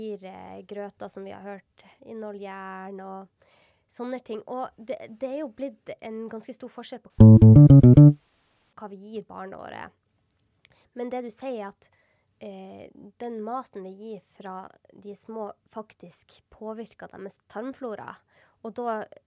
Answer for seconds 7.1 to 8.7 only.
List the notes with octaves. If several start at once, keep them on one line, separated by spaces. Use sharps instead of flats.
A2
A2
D3
C#3
B2
D3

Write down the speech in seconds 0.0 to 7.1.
gir eh, grøter som vi har hørt inneholder jern og sånne ting. Og det, det er jo blitt en ganske stor forskjell på